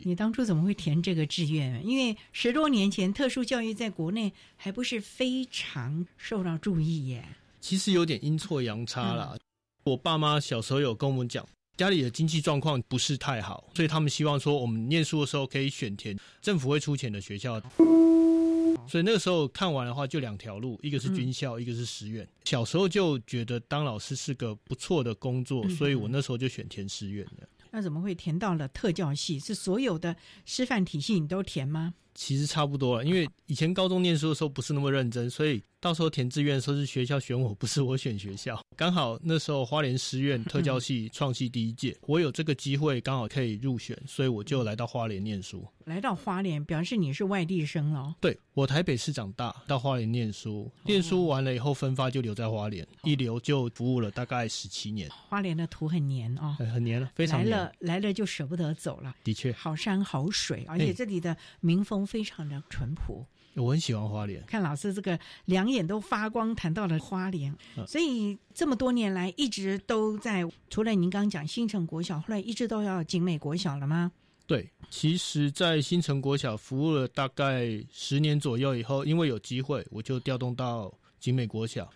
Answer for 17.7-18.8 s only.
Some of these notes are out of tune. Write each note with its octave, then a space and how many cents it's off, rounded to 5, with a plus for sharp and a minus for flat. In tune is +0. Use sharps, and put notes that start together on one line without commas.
E4 -10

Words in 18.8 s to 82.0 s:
所以那个时候看完的话，就两条路，一个是军校，一个是师院。小时候就觉得当老师是个不错的工作，所以我那时候就选填师院的。那怎么会填到了特教系？是所有的师范体系你都填吗？其实差不多了，因为以前高中念书的时候不是那么认真，所以到时候填志愿的时候是学校选我，不是我选学校。刚好那时候花莲师院特教系创系第一届，我有这个机会刚好可以入选，所以我就来到花莲念书。来到花莲，表示你是外地生哦。对，我台北市长大，到花莲念书，念书完了以后分发就留在花莲，一留就服务了大概十七年。花莲的土很黏哦，很黏了，非常来了来了就舍不得走了。的确，好山好水，而且这里的民风。非常的淳朴，我很喜欢花莲。看老师这个两眼都发光，谈到了花莲，所以这么多年来一直都在。除了您刚刚讲新城国小，后来一直都要景美国小了吗？对，其实，在新城国小服务了大概十年左右以后，因为有机会，我就调动到景美国小。